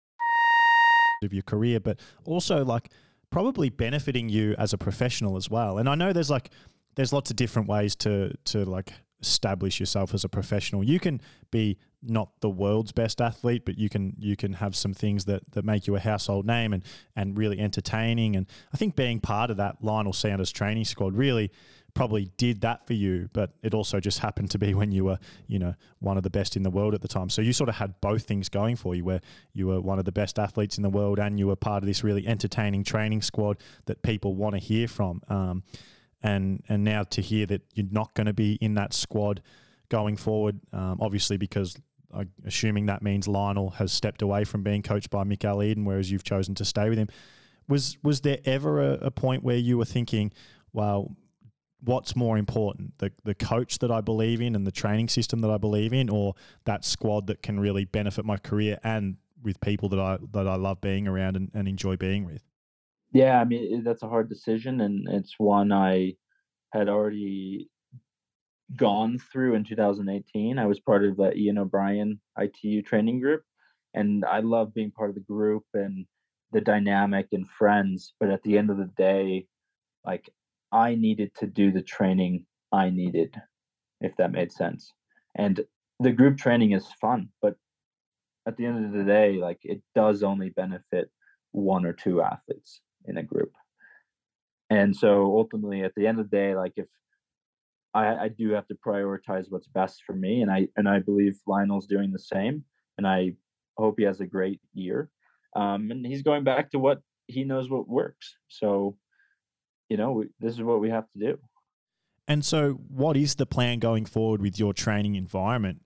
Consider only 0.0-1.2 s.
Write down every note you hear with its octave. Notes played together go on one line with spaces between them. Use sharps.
A#5